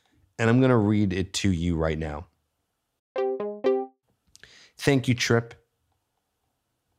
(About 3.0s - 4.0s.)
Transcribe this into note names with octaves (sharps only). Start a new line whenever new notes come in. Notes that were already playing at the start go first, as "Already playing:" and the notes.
C4 G4
G#3
C4 G4